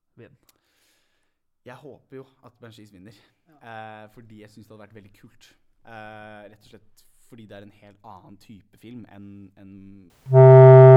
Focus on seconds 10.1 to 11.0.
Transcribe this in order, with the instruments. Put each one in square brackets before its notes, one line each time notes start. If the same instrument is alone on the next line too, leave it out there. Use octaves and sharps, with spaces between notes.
[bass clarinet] C3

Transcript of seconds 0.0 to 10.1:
vinner. Jeg håper jo at Benchis vinner, eh, fordi jeg syns det hadde vært veldig kult. Eh, rett og slett fordi det er en helt annen type film enn enn